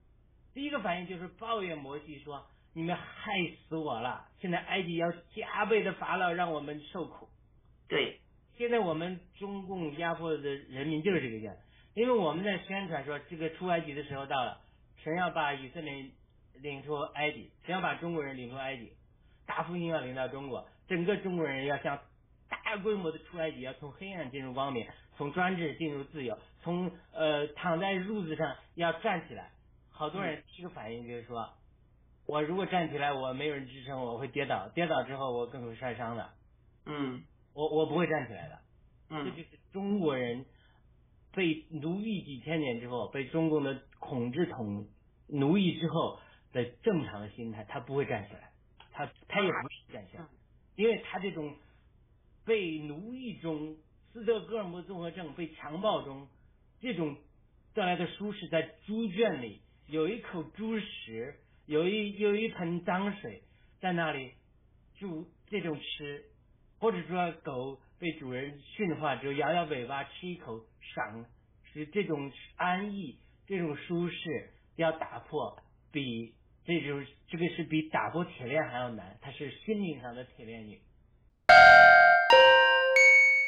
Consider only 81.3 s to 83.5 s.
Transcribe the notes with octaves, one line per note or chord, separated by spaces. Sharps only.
D#5 F5 F#5 F6 G6
C5 A#5
C#7